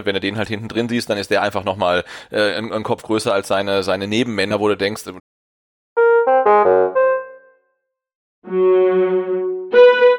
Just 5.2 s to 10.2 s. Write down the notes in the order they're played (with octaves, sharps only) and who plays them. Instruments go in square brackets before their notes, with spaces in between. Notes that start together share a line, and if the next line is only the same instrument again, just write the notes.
[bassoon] A#4
C4
G#3
F#2
C5
[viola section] F#3
B4